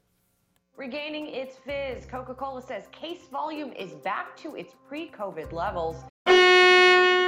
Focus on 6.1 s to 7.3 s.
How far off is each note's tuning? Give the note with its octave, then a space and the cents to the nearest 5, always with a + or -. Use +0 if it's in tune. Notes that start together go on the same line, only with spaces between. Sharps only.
F#4 -30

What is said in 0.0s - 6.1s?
Regaining its fizz, Coca-Cola says case volume is back to its pre-COVID levels.